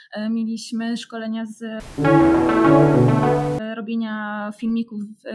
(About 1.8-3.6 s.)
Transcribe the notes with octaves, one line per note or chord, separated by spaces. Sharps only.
D3
E3 C#4
E2
B2
A3 E4
D3 C#4 D4
E2
B2
A3
B3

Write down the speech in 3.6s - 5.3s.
robienia filmików